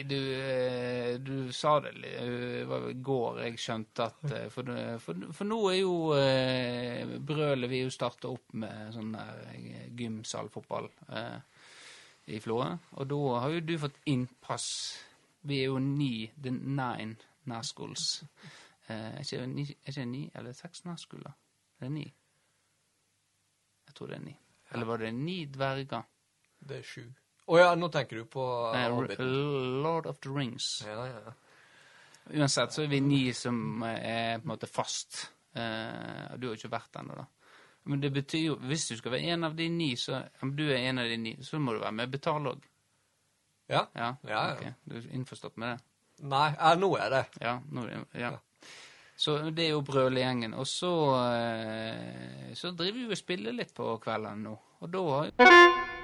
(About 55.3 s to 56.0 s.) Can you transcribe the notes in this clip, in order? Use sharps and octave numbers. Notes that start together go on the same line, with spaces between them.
B3
F#4
F4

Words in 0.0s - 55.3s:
du, eh, du sa det li- eh, i går jeg skjønte at eh, For, for, for nå er jo eh, brølet Vi jo starta opp med sånn der eh, gymsalfotball eh, i Florø. Og da har jo du fått innpass. Vi er jo ni, the nine nærskoles. Eh, er ikke ni, er ikke det ni eller seks nærskoler? Er det ni? Jeg tror det er ni. Eller var det ni dverger? Det er sju. Å ja, nå tenker du på Nei. Lord of the Rings. Ja, ja. ja. Uansett så er vi ni som er på en måte fast. Uh, du har jo ikke vært ennå, da. Men det betyr jo, hvis du skal være en av de ni, så om du er en av de ni, så må du være med og betale òg. Ja? Ja, Ja, ja. ok. Du er innforstått med det? Nei, ja, nå er det. Ja. Nå, er ja. Ja. Så det er jo brølegjengen. Og så, eh, så driver vi og spiller litt på kveldene nå. Og da har